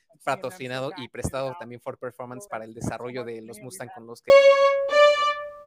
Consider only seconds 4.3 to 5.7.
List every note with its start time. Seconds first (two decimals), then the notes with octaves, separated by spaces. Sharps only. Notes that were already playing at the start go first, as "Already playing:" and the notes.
Already playing: C#5
4.92 D5